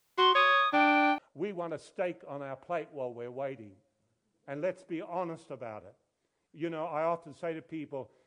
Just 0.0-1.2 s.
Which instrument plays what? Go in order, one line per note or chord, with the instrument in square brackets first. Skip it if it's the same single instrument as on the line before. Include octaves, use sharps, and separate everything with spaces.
[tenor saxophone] F#4 [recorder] C6
[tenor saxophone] C#5 [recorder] D#6
[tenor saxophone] D4 [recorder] G5